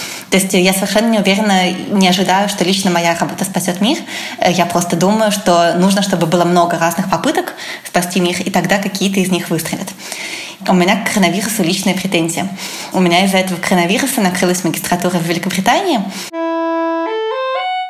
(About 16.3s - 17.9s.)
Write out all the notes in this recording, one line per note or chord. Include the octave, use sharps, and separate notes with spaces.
E4
A4
C5
F#5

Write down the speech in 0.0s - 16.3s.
То есть я совершенно не уверена, не ожидаю, что лично моя работа спасет мир. Э, я просто думаю, что нужно, чтобы было много разных попыток спасти мир, и тогда какие-то из них выстрелят. У меня к коронавирусу личные претензии. У меня из-за этого коронавируса накрылась магистратура в Великобритании.